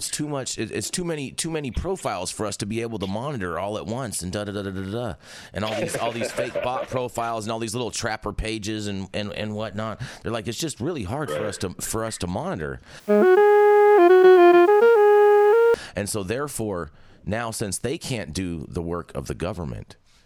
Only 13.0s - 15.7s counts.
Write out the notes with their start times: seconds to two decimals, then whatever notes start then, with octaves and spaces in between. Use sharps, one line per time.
13.09 G#3
13.23 F#4
13.37 G#4
13.98 F4
14.10 F#4
14.24 F#4
14.38 F4
14.53 F4
14.68 G#4
14.81 A#4
14.96 G#4
15.53 A#4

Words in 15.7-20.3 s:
and so therefore now since they can't do the work of the government,